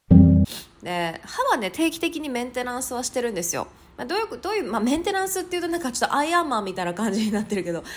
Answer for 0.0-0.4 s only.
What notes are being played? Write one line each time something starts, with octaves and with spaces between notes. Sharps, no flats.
F2 E3 G3 C4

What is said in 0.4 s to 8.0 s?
で歯はね定期的にメンテナンスはしてるんですよ。まあ、どういうどういう、まあ、メンテナンスっていうとなんかちょっとアイアンマンみたいな感じになってるけど